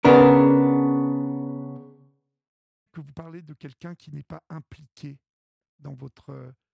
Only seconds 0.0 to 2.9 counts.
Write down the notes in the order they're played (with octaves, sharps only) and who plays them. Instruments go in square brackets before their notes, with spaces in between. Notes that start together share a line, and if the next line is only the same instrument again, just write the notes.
[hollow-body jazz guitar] C#3 B3 D4 A#4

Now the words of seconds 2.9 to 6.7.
que vous parlez de quelqu'un qui n'est pas impliqué dans votre,